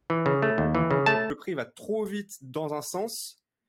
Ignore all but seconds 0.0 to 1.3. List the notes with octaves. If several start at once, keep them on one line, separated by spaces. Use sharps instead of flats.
E3
C#3
A3
D#2
E3
C#3
A3 A5